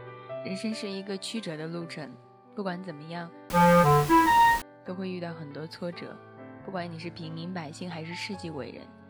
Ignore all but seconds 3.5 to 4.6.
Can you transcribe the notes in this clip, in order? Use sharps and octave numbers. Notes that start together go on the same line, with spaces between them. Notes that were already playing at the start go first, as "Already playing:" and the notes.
F3
D3
E4
A#5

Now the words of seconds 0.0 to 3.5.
人生是一个曲折的路程，不管怎么样，